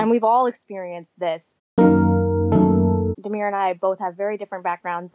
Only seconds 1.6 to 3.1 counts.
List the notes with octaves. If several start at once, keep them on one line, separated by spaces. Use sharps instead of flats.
F#2 D#3 A#3 A#4
F#2 D#3 A3 A4